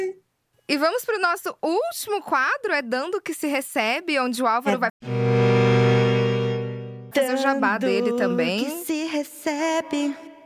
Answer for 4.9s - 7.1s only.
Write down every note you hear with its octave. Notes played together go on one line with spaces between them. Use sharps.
B2 G3 A#4